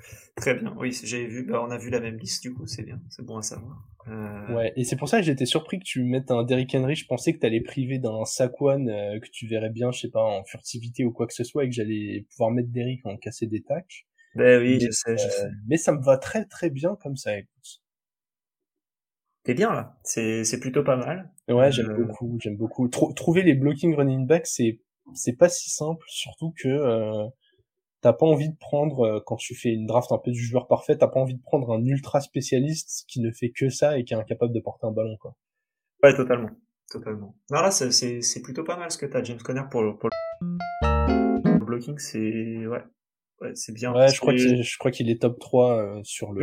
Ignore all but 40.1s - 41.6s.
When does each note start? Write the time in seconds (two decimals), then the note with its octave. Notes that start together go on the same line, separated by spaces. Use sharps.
40.12 E5
40.41 F3
40.60 F5
40.82 D2 A#4 D5 G#5 A#5 E6
41.07 A3 C4 F#4 G4 A4 F5
41.44 E3 F3 G#3 A#3 B3 D4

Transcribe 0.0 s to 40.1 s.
très bien. Oui, j'avais vu, bah, on a vu la même liste du coup, c'est bien, c'est bon à savoir. Euh, ouais et c'est pour ça que j'étais surpris que tu mettes un Derrick Henry je pensais que t'allais priver d'un Saquon euh, que tu verrais bien je sais pas en furtivité ou quoi que ce soit et que j'allais pouvoir mettre Derrick en casser des tacles Ben oui, Mais, je sais, je Euh, sais. mais ça me va très très bien comme ça écoute t'es bien là. C'est c'est plutôt pas mal. Ouais, j'aime beaucoup, j'aime beaucoup. trouver les blocking running back, c'est c'est pas si simple, surtout que t'as pas envie de prendre euh, quand tu fais une draft un peu du joueur parfait, t'as pas envie de prendre un ultra spécialiste qui ne fait que ça et qui est incapable de porter un ballon quoi. Ouais, totalement, totalement. Non là, c'est c'est plutôt pas mal ce que t'as, James Conner pour le, pour